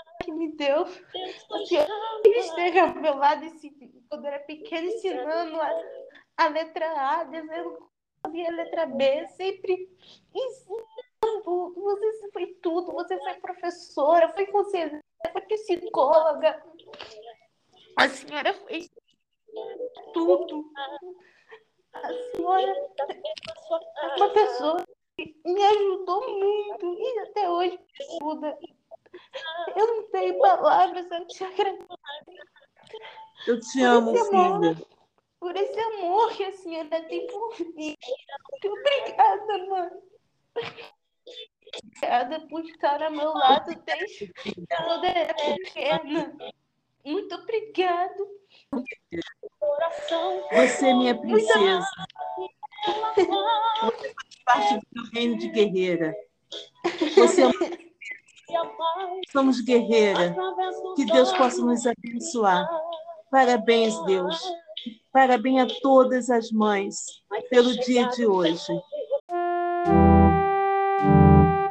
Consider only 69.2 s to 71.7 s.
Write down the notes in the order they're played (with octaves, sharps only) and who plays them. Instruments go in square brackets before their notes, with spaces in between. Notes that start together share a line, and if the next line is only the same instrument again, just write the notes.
[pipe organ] F4
E2 E3 G3 G4
E2 D3 G3